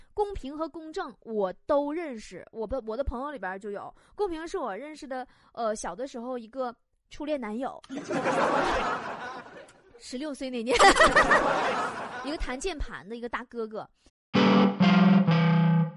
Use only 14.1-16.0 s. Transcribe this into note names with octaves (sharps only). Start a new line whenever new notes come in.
G3 A#3 C#4 G4 A4 B4
F3 G3 C5 F5
E3 C5